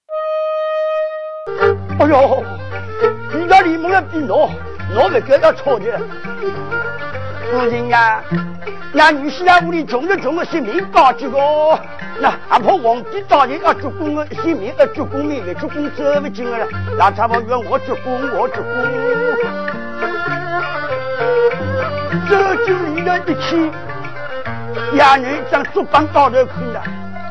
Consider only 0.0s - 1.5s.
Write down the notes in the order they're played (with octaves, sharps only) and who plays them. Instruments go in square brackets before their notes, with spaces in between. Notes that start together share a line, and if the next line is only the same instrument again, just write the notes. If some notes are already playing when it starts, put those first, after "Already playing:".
[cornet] D#5